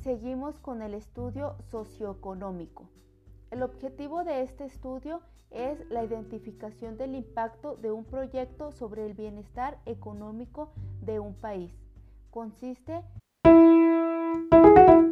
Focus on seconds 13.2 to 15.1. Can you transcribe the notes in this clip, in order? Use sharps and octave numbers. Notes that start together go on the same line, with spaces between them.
E4
E4
G#4
F#4
E4